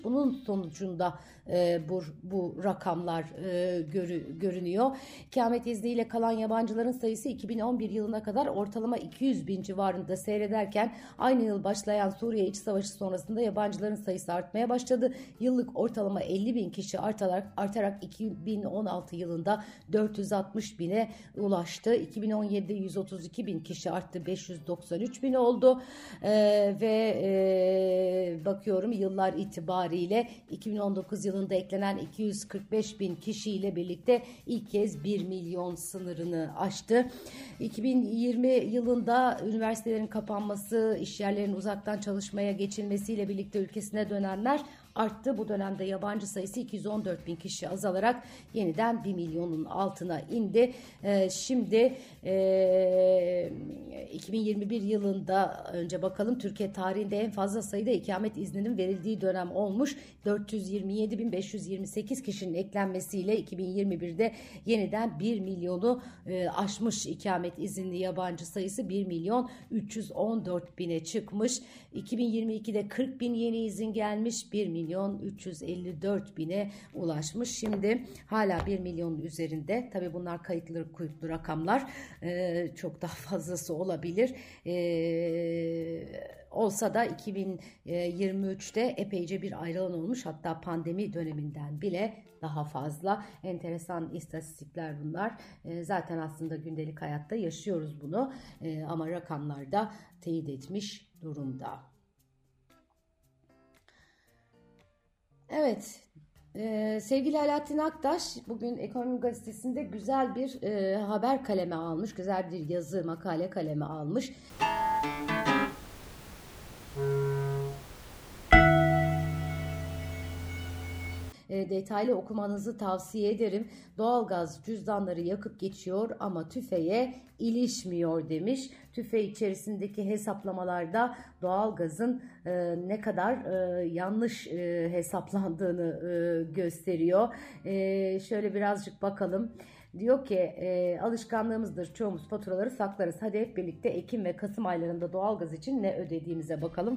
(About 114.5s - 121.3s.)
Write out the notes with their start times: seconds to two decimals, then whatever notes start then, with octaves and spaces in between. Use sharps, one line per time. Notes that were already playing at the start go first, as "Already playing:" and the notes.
114.60 E2 G#3 A5 A#5
115.03 D3
115.28 E3 A3
115.45 D3 G3 G#3 C4 C#4 G#4
116.96 C#3
118.52 F2 D#3 E4 E5 F#5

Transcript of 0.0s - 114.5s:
Bunun sonucunda e, bu, bu rakamlar e, görü, görünüyor. İkamet izniyle kalan yabancıların sayısı 2011 yılına kadar ortalama 200 bin civarında seyrederken aynı yıl başlayan Suriye İç Savaşı sonrasında yabancıların sayısı artmaya başladı. Yıllık ortalama 50 bin kişi artarak, artarak 2016 yılında 460 bine ulaştı. 2017'de 132 bin kişi arttı 593 bin oldu ee, ve e, bakıyorum yıllar itibariyle 2019 yılında eklenen 245 bin kişiyle birlikte ilk kez 1 milyon sınırını aştı. 2020 yılında üniversitelerin kapanması, işyerlerin uzaktan çalışmaya geçilmesiyle birlikte ülkesine dönenler arttı. Bu dönemde yabancı sayısı 214 bin kişi azalarak yeniden 1 milyonun altına indi. E, şimdi e, 2021 yılında önce bakalım Türkiye tarihinde en fazla sayıda ikamet izninin verildiği dönem olmuş. 427.528 kişinin eklenmesiyle 2021'de yeniden 1 milyonu e, aşmış ikamet izinli yabancı sayısı 1 milyon 314 bine çıkmış. 2022'de 40 bin yeni izin gelmiş 1 milyon milyon 354 bine ulaşmış. Şimdi hala 1 milyonun üzerinde. Tabii bunlar kayıtlı kuyutlu rakamlar. Ee, çok daha fazlası olabilir. Ee, olsa da 2023'te epeyce bir ayrılan olmuş. Hatta pandemi döneminden bile daha fazla. Enteresan istatistikler bunlar. Ee, zaten aslında gündelik hayatta yaşıyoruz bunu. Ee, ama rakamlarda teyit etmiş durumda. Evet, ee, sevgili Alaaddin Aktaş bugün Ekonomi Gazetesi'nde güzel bir e, haber kaleme almış, güzel bir yazı, makale kaleme almış.